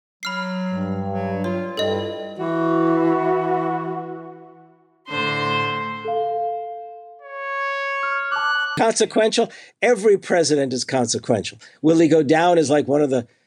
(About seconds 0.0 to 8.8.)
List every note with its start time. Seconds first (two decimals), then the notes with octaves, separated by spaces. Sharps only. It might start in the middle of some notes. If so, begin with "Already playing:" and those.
0.23 F#3 B5 F6 C7
0.72 G2
1.11 F#3
1.44 F4 C#5
1.77 G2 E4 A4 D#5
2.38 E3 F#4
5.07 A2 D3 C5 C6
6.05 A4 F5
7.22 C#5
8.03 F6
8.32 A5 D6 F#6